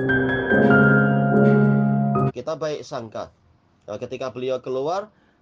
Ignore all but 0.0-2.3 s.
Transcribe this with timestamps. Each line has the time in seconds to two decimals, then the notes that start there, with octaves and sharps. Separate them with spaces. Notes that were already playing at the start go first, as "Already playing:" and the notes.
Already playing: C3 G3 C4 G#6
0.09 G6
0.29 G#6
0.50 C#3 G#3 C4 G6
0.70 F6
1.32 C#3 G#3 C#4
2.15 C3 D#6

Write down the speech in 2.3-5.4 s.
Kita baik sangka. Nah, ketika beliau keluar,